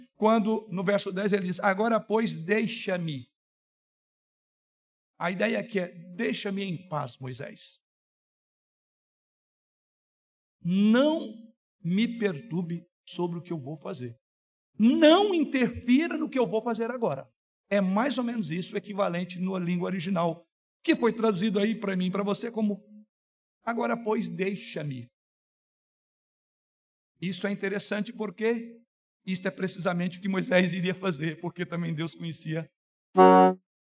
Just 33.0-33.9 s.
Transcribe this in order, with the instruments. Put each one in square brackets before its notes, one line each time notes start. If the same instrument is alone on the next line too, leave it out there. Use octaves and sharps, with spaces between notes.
[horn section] F#3 C#4 F#4 A#4